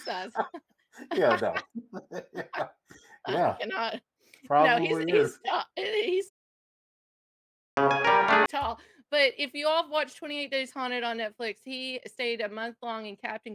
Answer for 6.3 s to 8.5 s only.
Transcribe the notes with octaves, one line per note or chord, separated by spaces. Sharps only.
C#3
G#5
G3 A#4
A3 D4 G#4